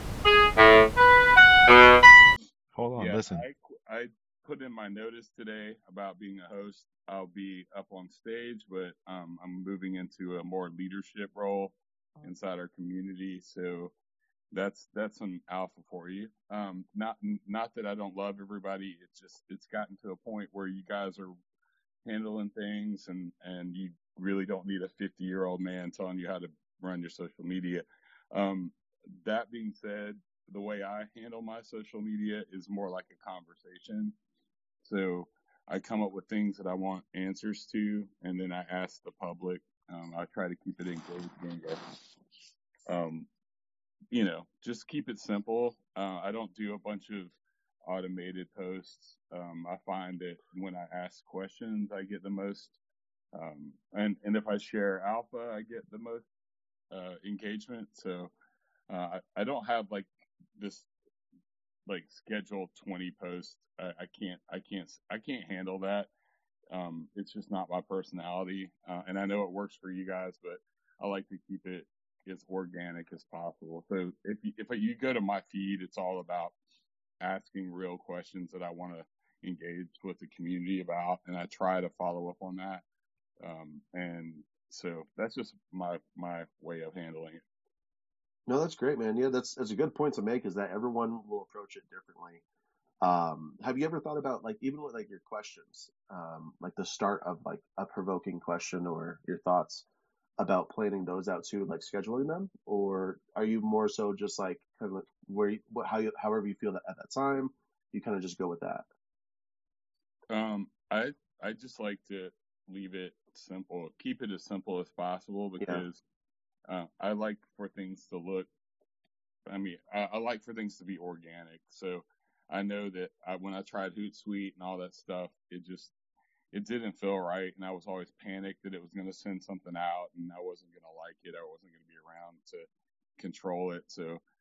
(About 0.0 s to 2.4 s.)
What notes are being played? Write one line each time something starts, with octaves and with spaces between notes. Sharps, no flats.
G#4
A2
B4
F#5
B2
B5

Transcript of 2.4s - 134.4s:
Hold on, yeah, listen. I, I put in my notice today about being a host. I'll be up on stage, but um, I'm moving into a more leadership role inside our community. So that's that's some alpha for you. Um, not not that I don't love everybody. It's just it's gotten to a point where you guys are handling things, and and you really don't need a 50 year old man telling you how to run your social media. Um, that being said, the way I handle my social media is more like a conversation. So I come up with things that I want answers to, and then I ask the public. Um, I try to keep it engaging. Um, you know, just keep it simple. Uh, I don't do a bunch of automated posts. Um, I find that when I ask questions, I get the most, um, and, and if I share alpha, I get the most, uh, engagement. So, uh, I, I don't have like this, like scheduled 20 posts. I, I can't, I can't, I can't handle that. Um, it's just not my personality. Uh, and I know it works for you guys, but I like to keep it as organic as possible. So if you, if you go to my feed, it's all about asking real questions that I want to engage with the community about, and I try to follow up on that. Um, and so that's just my my way of handling it. No, that's great, man. Yeah, that's that's a good point to make. Is that everyone will approach it differently. Um, have you ever thought about like even with like your questions, um, like the start of like a provoking question or your thoughts about planning those out too, like scheduling them, or are you more so just like kind of like where you, what, how you, however you feel that at that time, you kind of just go with that. Um, I I just like to leave it simple, keep it as simple as possible because uh, I like for things to look. I mean, I, I like for things to be organic. So I know that I, when I tried Hootsuite and all that stuff, it just it didn't feel right, and I was always panicked that it was going to send something out and I wasn't going to like it, or I wasn't going to be around to control it. So